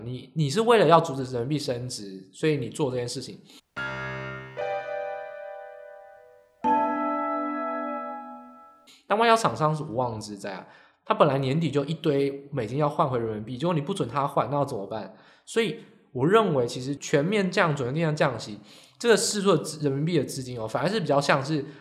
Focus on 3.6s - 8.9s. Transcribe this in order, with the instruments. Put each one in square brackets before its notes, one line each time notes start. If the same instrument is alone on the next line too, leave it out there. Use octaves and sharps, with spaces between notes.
[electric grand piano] C2 F6 G#6
B4 D5 D#5 G5
[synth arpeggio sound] B3 D4 G#5 [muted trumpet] E5 [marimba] A5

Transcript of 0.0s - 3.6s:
你你是为了要阻止人民币升值，所以你做这件事情。